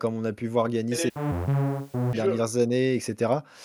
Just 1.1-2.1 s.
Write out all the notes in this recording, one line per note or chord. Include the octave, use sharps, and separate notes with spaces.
D3
F2
C#3
B2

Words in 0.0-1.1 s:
comme on a pu voir gagner ces